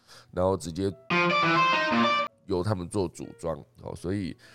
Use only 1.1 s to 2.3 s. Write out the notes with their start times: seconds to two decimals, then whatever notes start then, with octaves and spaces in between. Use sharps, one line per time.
1.12 F3
1.31 D5
1.43 E3
1.56 C5
1.73 D#4
1.92 A#2
2.04 D5